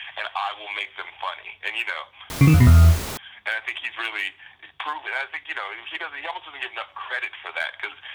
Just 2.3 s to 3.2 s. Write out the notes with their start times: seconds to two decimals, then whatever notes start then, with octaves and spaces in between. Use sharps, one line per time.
2.41 C#3
2.47 D#3
2.54 F2
2.60 B2
2.67 E2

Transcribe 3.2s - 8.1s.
and I think he's really proven. I think you know he doesn't. He almost doesn't get enough credit for that because